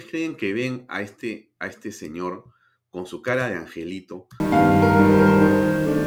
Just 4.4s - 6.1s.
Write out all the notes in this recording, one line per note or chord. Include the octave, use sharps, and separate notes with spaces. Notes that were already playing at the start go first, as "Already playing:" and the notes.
Already playing: G2 D#3 G3
G2 F5
A#4
D#3 G3
C5
A#4
C5
D#3
A3 D4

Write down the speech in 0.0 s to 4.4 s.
creen que ven a este, a este señor con su cara de angelito,